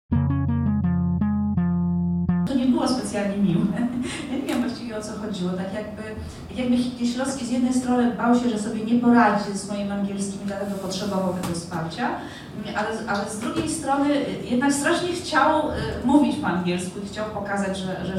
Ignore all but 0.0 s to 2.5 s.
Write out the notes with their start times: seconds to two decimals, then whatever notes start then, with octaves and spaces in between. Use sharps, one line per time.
0.11 F2 C#3 A#3
0.30 C#4
0.48 A#3
0.66 G#3
0.84 F3
1.21 G#3
1.57 F3
2.29 F3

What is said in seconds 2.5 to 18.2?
to nie było specjalnie miłe. Ja nie wiem właściwie o co chodziło, tak jakby, jakby Kieślowski z jednej strony bał się, że sobie nie poradzi z moim angielskim dlatego potrzebował tego wsparcia, ale, ale z drugiej strony jednak strasznie chciał mówić po angielsku i chciał pokazać, że, że,